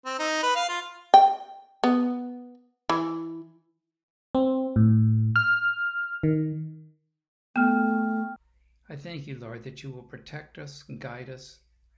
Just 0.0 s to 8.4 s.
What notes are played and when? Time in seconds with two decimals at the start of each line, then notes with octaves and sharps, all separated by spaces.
0.06 C4
0.19 D#4
0.43 B4
0.56 F5
0.69 F4
1.14 G5
1.84 B3
2.89 E3
4.35 C4
4.76 A2
5.36 F6
6.23 D#3
7.56 A3 B3 G5 F6